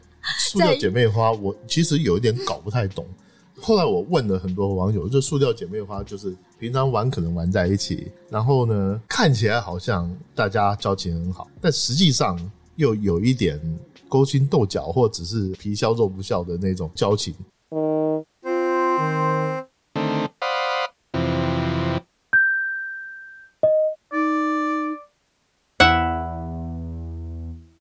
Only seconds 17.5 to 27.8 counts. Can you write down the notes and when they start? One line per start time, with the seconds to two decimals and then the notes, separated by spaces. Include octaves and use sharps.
17.72 D#3
18.45 C4 F4 C5
18.99 D#3
19.96 D3 D#3 A3 C4
20.42 C5 D5 F5 F#5 B5 D#6
21.14 F2 C3 E3
22.33 G6
23.63 D#5
24.13 D#4 D5
25.80 E2 E4 E5 F#5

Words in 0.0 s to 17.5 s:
塑料姐妹花。我其实有一点搞不太懂。后来我问了很多网友，这塑料姐妹花就是平常玩可能玩在一起，然后呢看起来好像大家交情很好，但实际上又有一点勾心斗角，或只是皮笑肉不笑的那种交情，